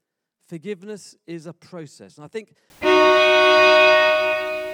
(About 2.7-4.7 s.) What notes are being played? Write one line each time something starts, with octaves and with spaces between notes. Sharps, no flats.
D#4 F#4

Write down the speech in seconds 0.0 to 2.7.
Forgiveness is a process. And I think